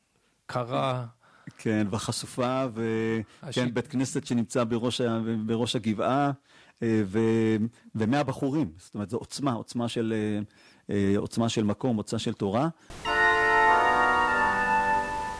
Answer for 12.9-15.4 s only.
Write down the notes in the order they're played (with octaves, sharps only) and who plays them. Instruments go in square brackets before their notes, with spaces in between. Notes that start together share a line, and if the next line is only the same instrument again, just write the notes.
[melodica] D4 F4 A4 [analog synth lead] A#5
[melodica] B3 D#4 F#4 A#4
[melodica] G3 B3 D4 [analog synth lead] A5